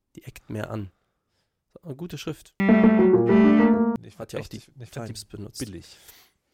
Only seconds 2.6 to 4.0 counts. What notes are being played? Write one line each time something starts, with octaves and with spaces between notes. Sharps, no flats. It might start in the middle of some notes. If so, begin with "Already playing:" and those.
Already playing: G3
A3
A3
F#3
A#2
G3 A3
D4
A#3
A#3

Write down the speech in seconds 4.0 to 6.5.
Ich Hat ja auch die ich- ich fand die Times benutzt. Billig.